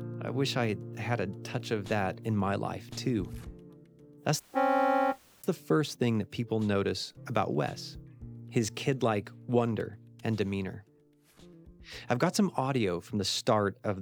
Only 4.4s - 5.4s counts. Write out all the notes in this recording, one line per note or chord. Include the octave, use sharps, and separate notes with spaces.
C4 C#4